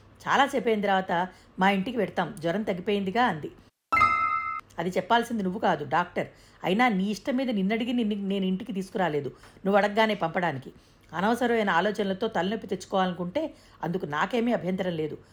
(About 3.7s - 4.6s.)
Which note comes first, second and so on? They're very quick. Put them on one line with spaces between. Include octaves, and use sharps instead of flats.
E6 C7 D#6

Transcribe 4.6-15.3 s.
అది చెప్పాల్సింది నువ్వు కాదు డాక్టర్. అయినా నీ ఇష్టం మీద నిన్నడిగి నిన్ను నేను ఇంటికి తీసుకురాలేదు. నువ్వు అడగగానే పంపడానికి. అనవసరమైన ఆలోచనలతో తలనొప్పి తెచ్చుకోవాలనుకుంటే అందుకు నాకేమీ అభ్యంతరం లేదు.